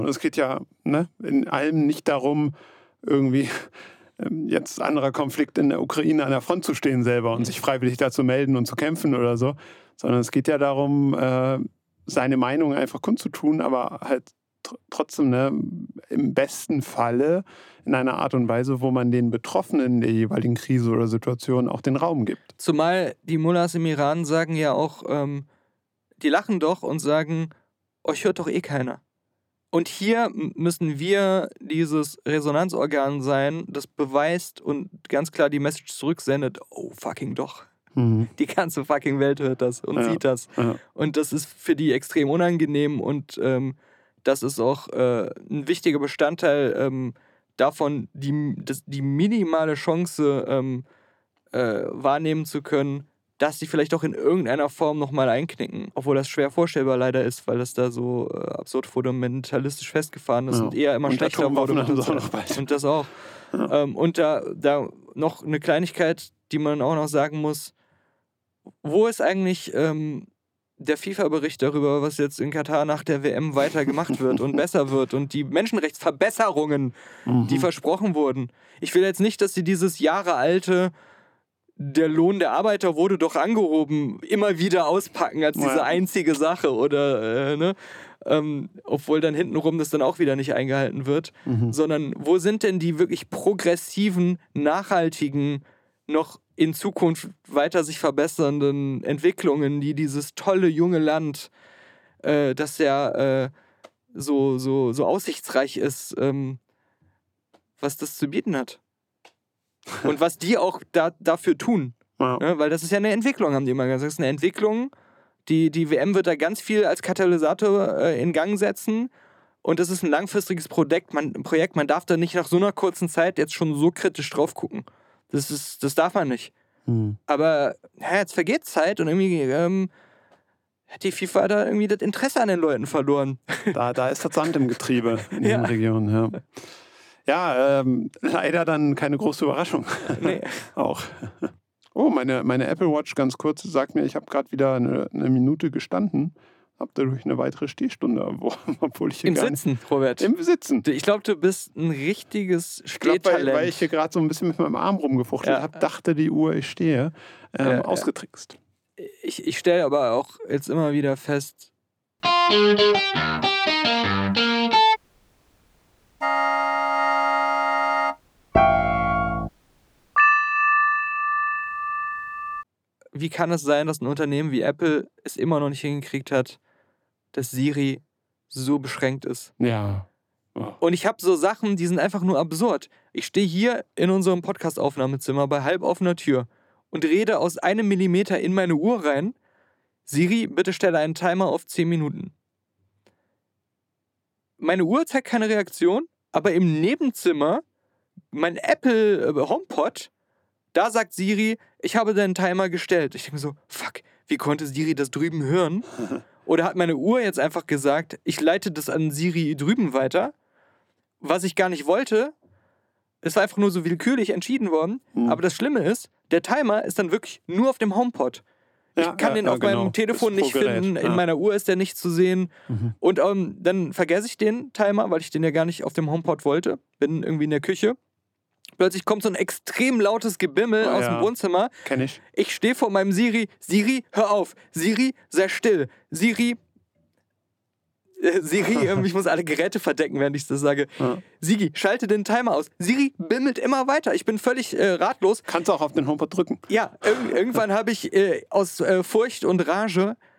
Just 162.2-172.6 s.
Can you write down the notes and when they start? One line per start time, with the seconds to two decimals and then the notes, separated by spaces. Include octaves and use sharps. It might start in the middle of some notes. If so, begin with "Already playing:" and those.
162.25 F4
162.50 G#3
162.78 G#3
162.94 G4
163.15 D#2
163.44 G4
163.67 D#4
163.85 A#3
164.04 G2
164.36 A#3
164.73 A4
166.22 C#4 D#5 F5 A#5
168.55 A1 G2 E5 F5 G5 C#6
170.16 D6 A6 E7